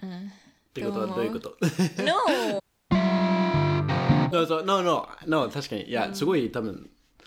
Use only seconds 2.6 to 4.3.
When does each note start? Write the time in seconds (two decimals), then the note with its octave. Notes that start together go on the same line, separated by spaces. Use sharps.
2.92 F#3 G3 F4 E5
3.54 G2 D3
3.89 C3 F3
4.09 D3 A#3 D4